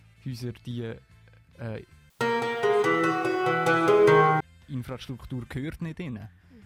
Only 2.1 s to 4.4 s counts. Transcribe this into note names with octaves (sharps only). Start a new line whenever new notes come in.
A#3
A#3
G#3
E3
F#4
F#4
E3
E3
G#3
D#3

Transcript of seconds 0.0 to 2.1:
Häuser, die äh,